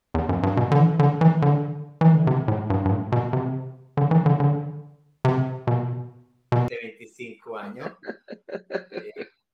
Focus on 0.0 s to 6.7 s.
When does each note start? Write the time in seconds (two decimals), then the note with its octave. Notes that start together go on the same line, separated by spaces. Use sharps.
0.14 E2
0.29 F#2
0.43 G2
0.57 B2
0.72 D3
0.79 E3
0.99 D3
1.21 E3
1.42 D3
2.01 E3
2.14 D3
2.27 C3
2.48 A2
2.70 G2
2.85 G2
2.91 A2
3.12 B2
3.33 C3
3.97 D3
4.11 E3
4.26 D3
4.40 D3
5.25 C3
5.67 B2
6.52 B2